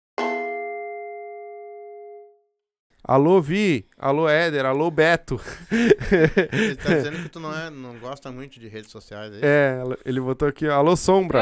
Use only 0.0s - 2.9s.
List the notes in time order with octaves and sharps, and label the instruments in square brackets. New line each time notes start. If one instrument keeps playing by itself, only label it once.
[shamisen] B3 E4 A4 [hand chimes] G#4 F5 C7